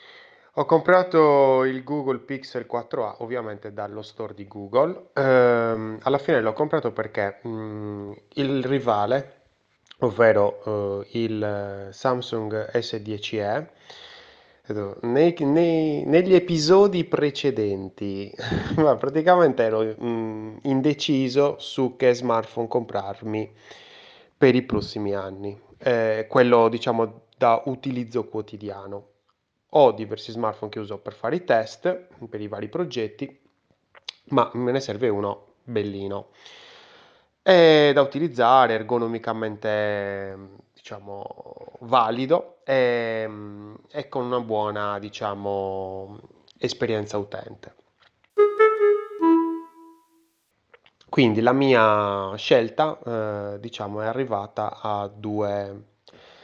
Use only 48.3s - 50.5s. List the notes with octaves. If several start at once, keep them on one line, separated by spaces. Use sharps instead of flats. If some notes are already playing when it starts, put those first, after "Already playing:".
G#4
A4
G#4
E4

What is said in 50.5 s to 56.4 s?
Quindi la mia scelta, eh, diciamo, è arrivata a due